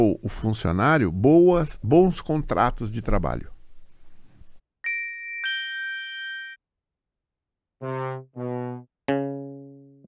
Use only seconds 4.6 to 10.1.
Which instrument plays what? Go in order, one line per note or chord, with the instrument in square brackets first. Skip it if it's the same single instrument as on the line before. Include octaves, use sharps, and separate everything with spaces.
[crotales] A#6 D7
G6 D7 G7
[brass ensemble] C3
B2
[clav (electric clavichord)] C#3